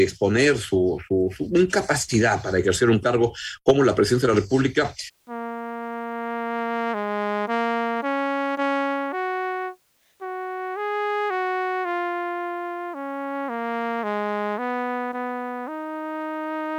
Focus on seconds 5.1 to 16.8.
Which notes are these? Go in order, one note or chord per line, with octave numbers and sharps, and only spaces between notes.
A#3
G#3
A#3
C#4
C#4
F#4
F#4
G#4
F#4
F4
C#4
A#3
G#3
B3
B3
D#4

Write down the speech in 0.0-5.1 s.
exponer su, su, su, incapacidad para ejercer un cargo como la presidencia de la República.